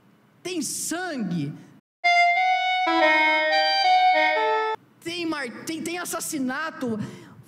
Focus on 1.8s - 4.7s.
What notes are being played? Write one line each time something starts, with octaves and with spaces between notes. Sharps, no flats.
F5
F#5
E4
D#4
G5
F#5
D#4
A4